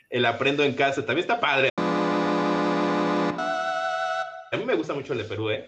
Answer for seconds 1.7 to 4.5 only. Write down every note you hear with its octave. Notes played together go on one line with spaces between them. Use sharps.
F3 G#3 B3 D4
E5 F#5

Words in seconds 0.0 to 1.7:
El Aprendo en Casa también está padre.